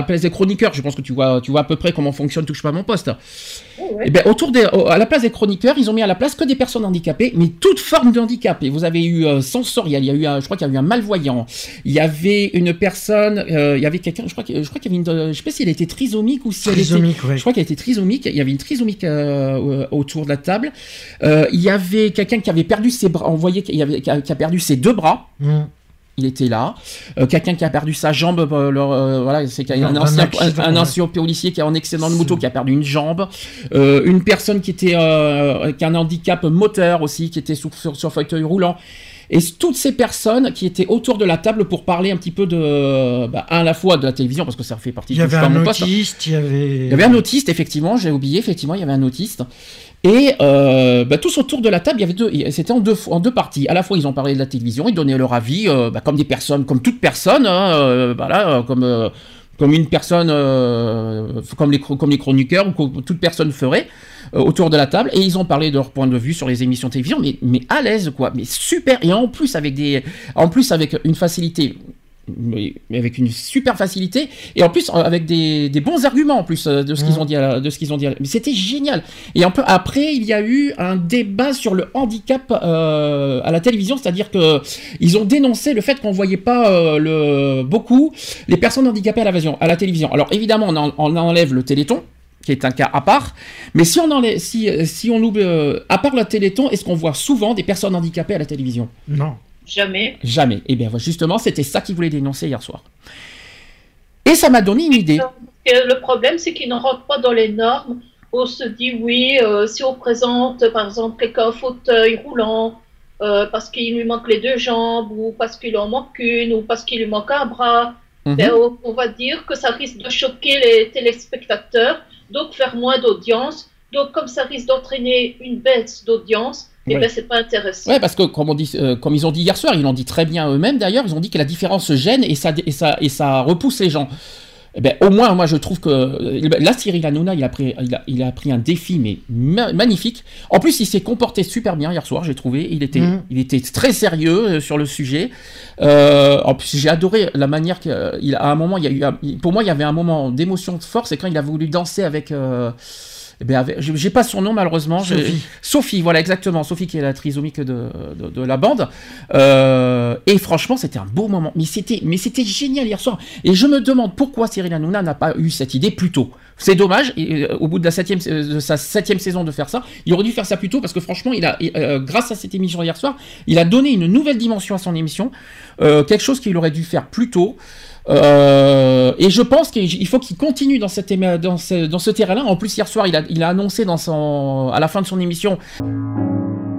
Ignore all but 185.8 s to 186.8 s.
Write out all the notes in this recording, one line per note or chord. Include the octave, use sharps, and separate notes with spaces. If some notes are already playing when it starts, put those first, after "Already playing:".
Already playing: A1
G#2 F#3 C#4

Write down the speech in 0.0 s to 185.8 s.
place des chroniqueurs, je pense que tu vois, tu vois à peu près comment fonctionne Touche pas mon poste. Et eh bien, autour des, à la place des chroniqueurs, ils ont mis à la place que des personnes handicapées, mais toute forme de handicap. Et vous avez eu euh, sensoriel, il y a eu, un, je crois qu'il y a eu un malvoyant, il y avait une personne, euh, il y avait quelqu'un, je crois, je crois qu'il y avait une, je sais pas si elle était trisomique ou si elle était, je crois qu'elle était trisomique. Il y avait une trisomique autour de la table. il y avait quelqu'un qui avait perdu ses bras, on voyait qu'il y avait, qui a, perdu ses deux bras. Mmh il était là. Euh, quelqu'un qui a perdu sa jambe, euh, euh, voilà, c'est un, ancien, un, ancien policier qui est en excédent de moto qui a perdu une jambe. une personne qui était qui a un handicap moteur aussi, qui était sur, sur, fauteuil roulant. Et toutes ces personnes qui étaient autour de la table pour parler un petit peu de, bah, à la fois de la télévision, parce que ça fait partie il y avait un autiste, il y avait... Il y avait un autiste, effectivement, j'ai oublié, effectivement, il y avait un autiste. Et euh, bah, tous autour de la table, il y avait deux, c'était en deux, en deux parties. À la fois, ils ont parlé de la télévision, ils donnaient leur avis, euh, bah, comme des personnes, comme toute personne, hein, euh, voilà, comme comme une personne, comme les comme les chroniqueurs ou comme toute personne ferait autour de la table. Et ils ont parlé de leur point de vue sur les émissions de télévision, mais mais à l'aise quoi, mais super. Et en plus avec des, en plus avec une facilité avec une super facilité et en plus avec des, bons arguments en plus euh, de ce qu'ils mmh. ont dit de ce qu'ils ont dit mais c'était génial et un peu après il y a eu un débat sur le handicap euh, à la télévision c'est-à-dire que ils ont dénoncé le fait qu'on voyait pas euh, le beaucoup les personnes handicapées à la, à la télévision alors évidemment on, on enlève le téléthon qui est un cas à part. Mais si on enlève, si, si on oublie, à part le Téléthon, est-ce qu'on voit souvent des personnes handicapées à la télévision? Non. Jamais. Jamais. Et eh bien justement, c'était ça qu'il voulait dénoncer hier soir. Et ça m'a donné une idée. Le problème, c'est qu'il ne rentre pas dans les normes. On se dit, oui, euh, si on présente, par exemple, quelqu'un en fauteuil roulant, euh, parce qu'il lui manque les deux jambes, ou parce qu'il en manque une, ou parce qu'il lui manque un bras, mhm. ben, on, va dire que ça risque de choquer les téléspectateurs, donc faire moins d'audience. Donc, comme ça risque d'entraîner une baisse d'audience, et eh ben, c'est pas intéressant. Ouais, parce que comme, on dit, euh, comme ils ont dit hier soir, ils l'ont dit très bien eux-mêmes d'ailleurs, ils ont dit que la différence gêne et ça, et ça, et ça repousse les gens. Eh ben, au moins, moi, je trouve que euh, là, Cyril Hanouna, il a pris, il a, il a pris un défi, mais magnifique. En plus, il s'est comporté super bien hier soir, j'ai trouvé. Il était, mm. il était très sérieux euh, sur le sujet. en plus, j'ai adoré la manière qu'il, à un moment, il y a eu, pour moi, il y avait un moment d'émotion forte, c'est quand il a voulu danser avec. Eh bien, j'ai pas son nom malheureusement. Sophie. Sophie, voilà exactement. Sophie qui est la trisomique de, de, la bande. Euh, et franchement, c'était un beau moment. Mais c'était, mais c'était génial hier soir. Et je me demande pourquoi Cyril Hanouna n'a pas eu cette idée plus tôt. C'est dommage. Euh, au bout de, la septième, euh, de sa septième saison de faire ça, il aurait dû faire ça plus tôt parce que franchement, il a, grâce à cette émission hier soir, il a donné une nouvelle dimension à son émission, quelque chose qu'il aurait dû faire plus tôt. Euh, et je pense qu'il faut qu'il continue dans, cette, dans ce, terrain-là. En plus, hier soir, il a, il a annoncé dans son, à la fin de son émission